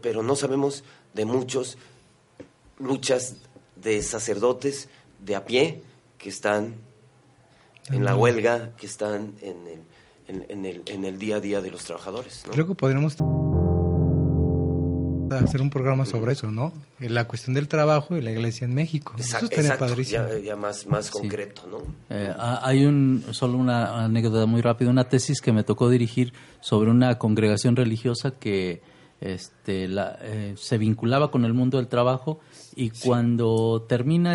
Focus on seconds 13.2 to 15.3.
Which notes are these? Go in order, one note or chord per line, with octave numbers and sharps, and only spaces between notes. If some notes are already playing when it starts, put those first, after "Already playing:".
Already playing: F2 C3 D#3
F2
C3 D#3
F2
C3 D#3